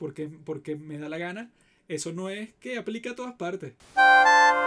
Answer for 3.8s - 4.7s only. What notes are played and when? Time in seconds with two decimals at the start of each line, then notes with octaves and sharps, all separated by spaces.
3.97 D4 F4 C5 G5
4.25 A5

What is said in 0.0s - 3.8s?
porque, porque me da la gana. Eso no es que aplica a todas partes.